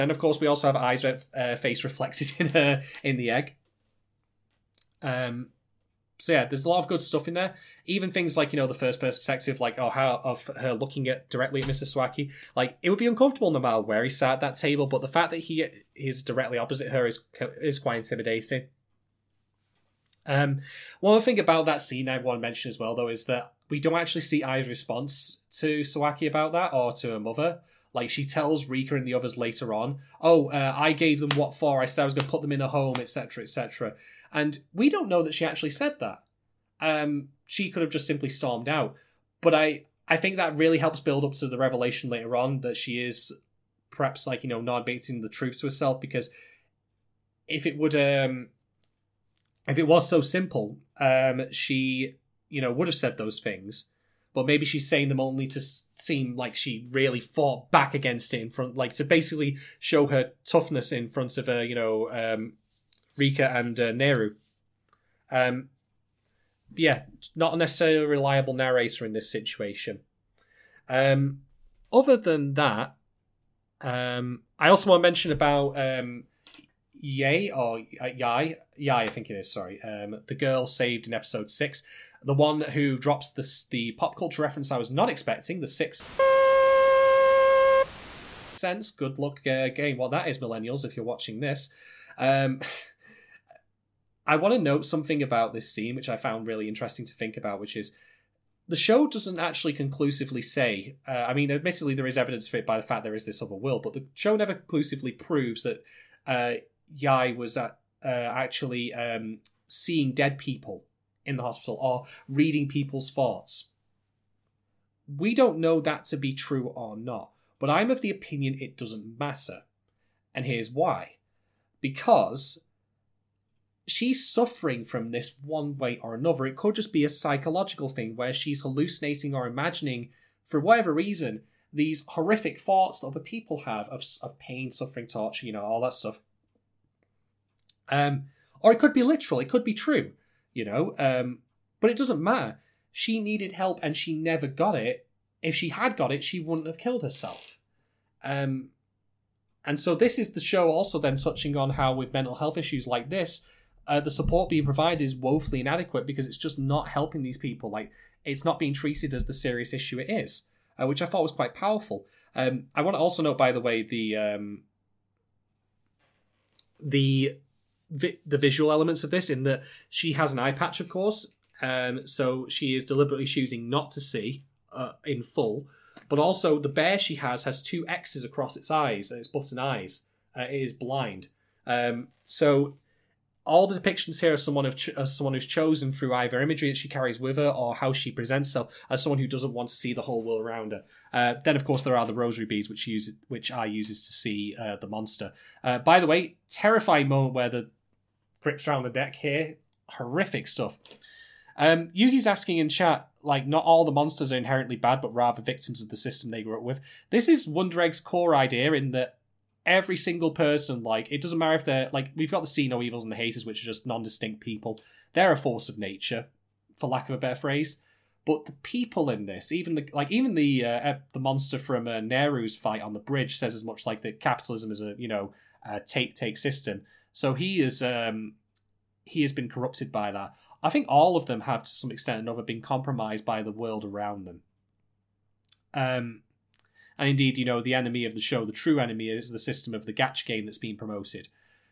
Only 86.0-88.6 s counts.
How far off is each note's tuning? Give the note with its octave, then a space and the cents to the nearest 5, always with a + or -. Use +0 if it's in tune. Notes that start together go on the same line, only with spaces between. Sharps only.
C5 +40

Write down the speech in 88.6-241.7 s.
Sense. Good luck uh, game. What that is, millennials, if you're watching this. Um, I want to note something about this scene, which I found really interesting to think about, which is the show doesn't actually conclusively say. Uh, I mean, admittedly, there is evidence for it by the fact there is this other world, but the show never conclusively proves that uh, Yai was uh, actually um, seeing dead people in the hospital or reading people's thoughts. We don't know that to be true or not, but I'm of the opinion it doesn't matter. And here's why. Because she's suffering from this one way or another. It could just be a psychological thing where she's hallucinating or imagining, for whatever reason, these horrific thoughts that other people have of, of pain, suffering, torture, you know, all that stuff. Um, or it could be literal, it could be true, you know, um, but it doesn't matter. She needed help and she never got it. If she had got it, she wouldn't have killed herself. Um, and so this is the show also then touching on how with mental health issues like this, uh, the support being provided is woefully inadequate because it's just not helping these people. Like it's not being treated as the serious issue it is, uh, which I thought was quite powerful. Um, I want to also note, by the way, the um, the vi- the visual elements of this in that she has an eye patch, of course, um, so she is deliberately choosing not to see uh, in full. But also, the bear she has has two X's across its eyes, its button eyes. Uh, it is blind. Um, so all the depictions here are someone of ch- someone who's chosen through either imagery that she carries with her or how she presents herself as someone who doesn't want to see the whole world around her. Uh, then, of course, there are the rosary beads, which use which Ai uses to see uh, the monster. Uh, by the way, terrifying moment where the grips around the deck here, horrific stuff. Um, Yugi's asking in chat, like, not all the monsters are inherently bad, but rather victims of the system they grew up with. This is Wonder Egg's core idea in that every single person, like, it doesn't matter if they're, like, we've got the see no evils and the haters, which are just non distinct people. They're a force of nature, for lack of a better phrase. But the people in this, even the like, even the uh, the monster from uh, Neru's fight on the bridge says as much like that capitalism is a you know a take take system. So he is um he has been corrupted by that. I think all of them have, to some extent or another, been compromised by the world around them. Um, and indeed, you know, the enemy of the show, the true enemy, is the system of the gacha game that's being promoted.